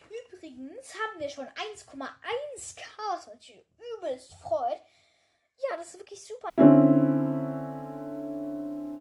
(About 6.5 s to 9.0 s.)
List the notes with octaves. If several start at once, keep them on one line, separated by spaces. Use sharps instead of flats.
D3 C4 C#4 E4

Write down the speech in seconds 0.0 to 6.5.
Übrigens haben wir schon 1,1k, was mich übelst freut. Ja, das ist wirklich super